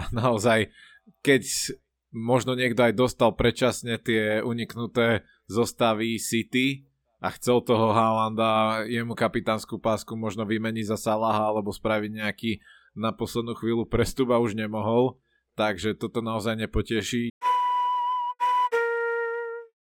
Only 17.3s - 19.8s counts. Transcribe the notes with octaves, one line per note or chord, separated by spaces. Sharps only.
B5
B5
A#4